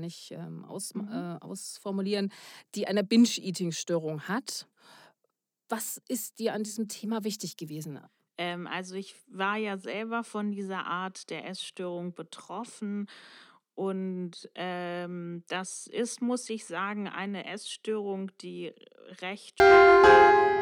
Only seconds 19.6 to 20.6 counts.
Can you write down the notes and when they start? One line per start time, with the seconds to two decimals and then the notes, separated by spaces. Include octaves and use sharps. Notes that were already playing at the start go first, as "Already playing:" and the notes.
Already playing: G4 F5
19.70 F4
19.87 F4
20.03 G#4 C5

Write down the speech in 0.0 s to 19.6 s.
nicht ähm, aus, mhm. äh, ausformulieren, die eine Binge-Eating-Störung hat. Was ist dir an diesem Thema wichtig gewesen? Ähm, also ich war ja selber von dieser Art der Essstörung betroffen und ähm, das ist, muss ich sagen, eine Essstörung, die recht